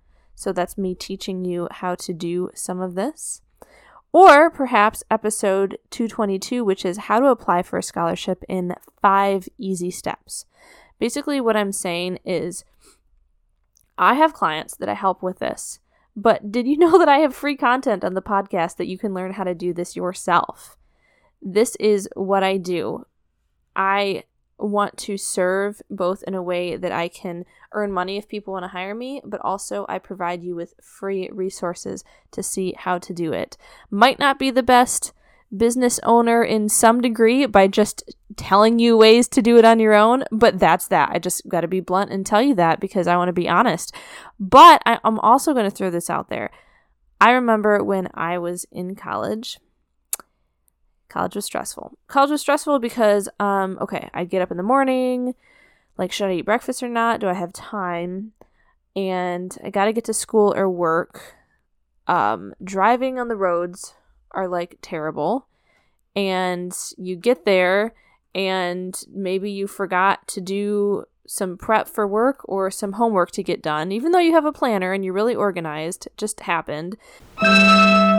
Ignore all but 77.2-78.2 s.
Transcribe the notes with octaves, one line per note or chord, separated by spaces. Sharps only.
G3 E5 E6 G6